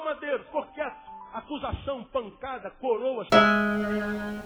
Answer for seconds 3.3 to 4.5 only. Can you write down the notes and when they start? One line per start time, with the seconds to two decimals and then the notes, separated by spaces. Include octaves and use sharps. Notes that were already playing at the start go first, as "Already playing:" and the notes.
3.32 G#3 E5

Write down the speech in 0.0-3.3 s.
madeiro, ficou quieto, acusação, pancada, coroa,